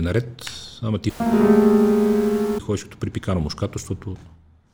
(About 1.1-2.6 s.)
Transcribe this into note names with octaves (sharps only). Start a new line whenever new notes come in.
A#3
A3
G#3
G3 A3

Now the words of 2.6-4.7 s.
ходиш като припикано мушкато, защото